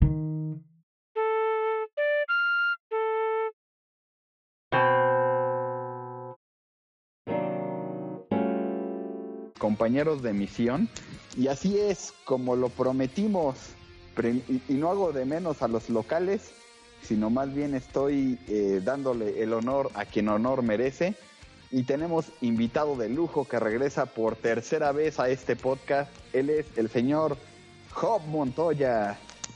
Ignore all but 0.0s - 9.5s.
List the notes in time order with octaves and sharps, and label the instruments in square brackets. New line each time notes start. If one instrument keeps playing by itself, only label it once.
[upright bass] D#3
[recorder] A4
D5
F6
A4
[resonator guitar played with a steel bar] B2 C4
[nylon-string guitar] C3 D#3 F#3 A#3 D4
G3 A3 C#4 F4 F#4 B4